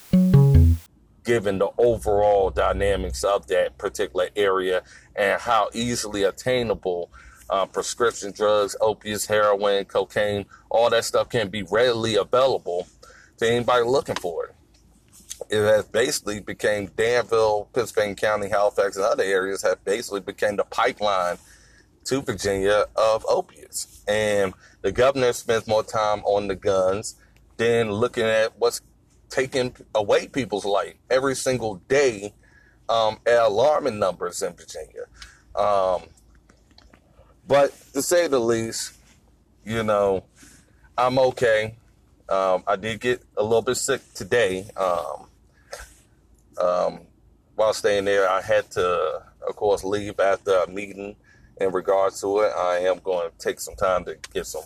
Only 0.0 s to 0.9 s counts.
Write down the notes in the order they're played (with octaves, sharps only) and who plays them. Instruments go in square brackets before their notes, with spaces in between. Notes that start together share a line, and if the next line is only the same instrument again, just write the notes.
[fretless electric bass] F#3
C#3
E2